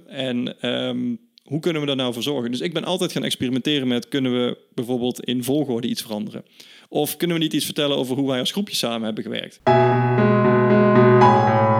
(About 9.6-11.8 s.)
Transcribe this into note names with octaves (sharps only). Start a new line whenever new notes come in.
B2 E5 G#5
B2
G#3
B2
G#3
B2
A2 G#5 B5
A2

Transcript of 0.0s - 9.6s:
En um, hoe kunnen we daar nou voor zorgen? Dus ik ben altijd gaan experimenteren met, kunnen we bijvoorbeeld in volgorde iets veranderen? Of kunnen we niet iets vertellen over hoe wij als groepje samen hebben gewerkt?